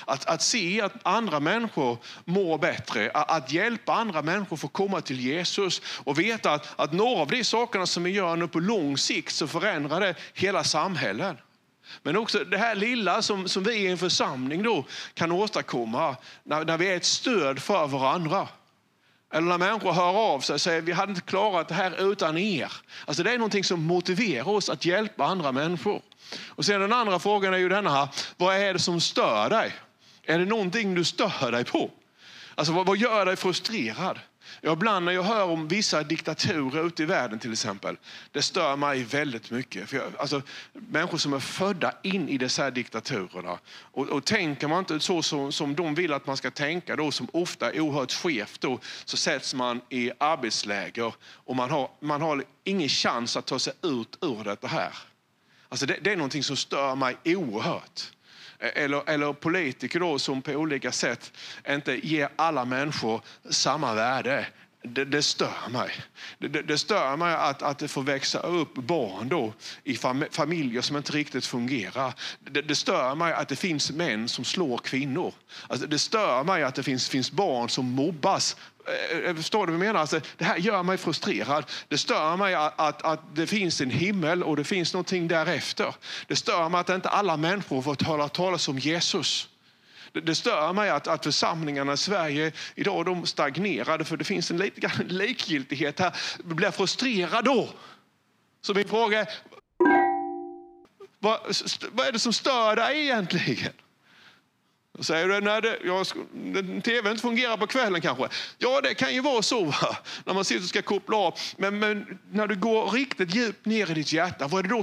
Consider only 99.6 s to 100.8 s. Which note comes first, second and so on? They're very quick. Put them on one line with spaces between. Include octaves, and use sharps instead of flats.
F4 D4 G5 F5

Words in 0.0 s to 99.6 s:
Att, att se att andra människor mår bättre, att, att hjälpa andra människor att få komma till Jesus och veta att, att några av de sakerna som vi gör nu på lång sikt så förändrar det hela samhällen. Men också det här lilla som, som vi i en församling då kan åstadkomma när, när vi är ett stöd för varandra. Eller när människor hör av sig och säger vi hade inte klarat det här utan er. Alltså det är någonting som motiverar oss att hjälpa andra människor. Och sen den andra frågan är ju denna här, vad är det som stör dig? Är det någonting du stör dig på? Alltså vad, vad gör dig frustrerad? Ja, ibland när jag hör om vissa diktaturer ute i världen till exempel, det stör mig väldigt mycket. För jag, alltså, människor som är födda in i dessa diktaturerna. Och, och tänker man inte så som, som de vill att man ska tänka, då, som ofta är oerhört skevt, då, så sätts man i arbetsläger och man har, man har ingen chans att ta sig ut ur detta här. Alltså det, det är någonting som stör mig oerhört eller, eller politiker då som på olika sätt inte ger alla människor samma värde det, det, stör mig. Det, det, stör mig att, att det får växa upp barn då i fam, familjer som inte riktigt fungerar. Det, det, stör mig att det finns män som slår kvinnor. Alltså, det stör mig att det finns, finns barn som mobbas. Eh, eh, förstår du vad jag menar? Alltså, det här gör mig frustrerad. Det stör mig att, att, att, det finns en himmel och det finns någonting därefter. Det stör mig att inte alla människor får höra talas om Jesus. Det stör mig att, att församlingarna i Sverige idag de stagnerade för det finns en likgiltighet här. Jag blir frustrerad då. Så min fråga är,